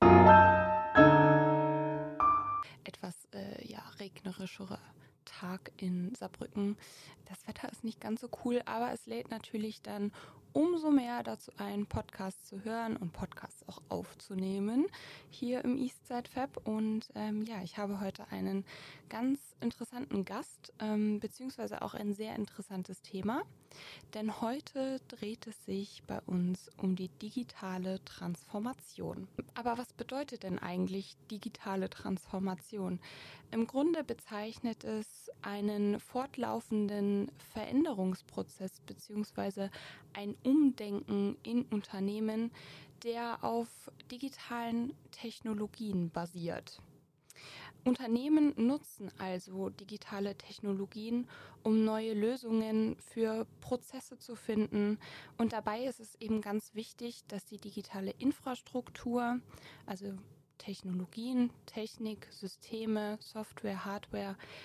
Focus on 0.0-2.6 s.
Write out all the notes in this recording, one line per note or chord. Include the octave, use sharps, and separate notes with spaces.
B1 F#2 F#3 F4 A#4 D#6
D#5 A5 E6 G6
D3 D#4 E6 G#6
D6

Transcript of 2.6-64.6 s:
etwas äh, ja, regnerischerer Tag in Saarbrücken. Das Wetter ist nicht ganz so cool, aber es lädt natürlich dann umso mehr dazu ein, Podcasts zu hören und Podcasts auch aufzunehmen hier im Eastside Fab. Und ähm, ja, ich habe heute einen ganz interessanten Gast, ähm, beziehungsweise auch ein sehr interessantes Thema. Denn heute dreht es sich bei uns um die digitale Transformation. Aber was bedeutet denn eigentlich digitale Transformation? Im Grunde bezeichnet es einen fortlaufenden Veränderungsprozess beziehungsweise ein Umdenken in Unternehmen, der auf digitalen Technologien basiert. Unternehmen nutzen also digitale Technologien, um neue Lösungen für Prozesse zu finden. Und dabei ist es eben ganz wichtig, dass die digitale Infrastruktur, also Technologien, Technik, Systeme, Software, Hardware,